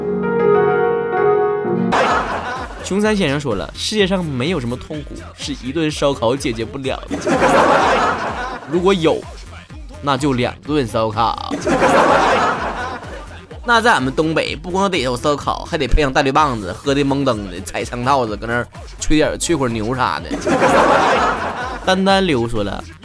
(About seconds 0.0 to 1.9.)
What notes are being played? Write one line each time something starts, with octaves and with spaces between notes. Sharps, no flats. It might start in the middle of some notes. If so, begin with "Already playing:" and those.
Already playing: F2 D#3 F#3 A#3 G#4
A#4
G#4
F#4
A#4
F#4
G#4
A#2 F#3 A#3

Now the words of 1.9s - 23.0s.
熊三先生说了，世界上没有什么痛苦是一顿烧烤解决不了的。如果有，那就两顿烧烤。那在俺们东北，不光得有烧烤，还得配上大绿棒子，喝的懵登的，踩长套子，搁那儿吹点吹会牛啥的。丹丹溜说了，